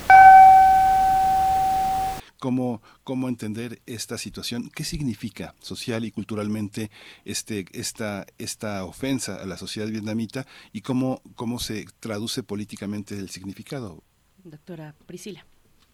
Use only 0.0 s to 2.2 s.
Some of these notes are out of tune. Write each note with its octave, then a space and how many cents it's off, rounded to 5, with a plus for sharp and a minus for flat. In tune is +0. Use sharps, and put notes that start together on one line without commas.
G5 -45